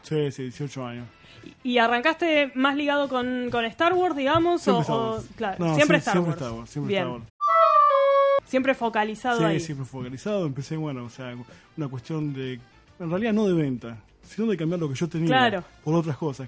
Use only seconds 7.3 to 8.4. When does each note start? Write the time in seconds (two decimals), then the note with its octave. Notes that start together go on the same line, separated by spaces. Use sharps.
7.41 D6
7.48 E5 C#6
7.62 D#5
7.68 D6
7.75 D5
7.80 C#6
7.90 C#5 C6
8.06 C#6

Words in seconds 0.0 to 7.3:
Sí, sí, 18 años. ¿Y arrancaste más ligado con, con Star Wars, digamos? Siempre o, Star o- Wars. claro, No, siempre, sí, Star, siempre Wars. Star Wars, siempre Bien, Star Wars.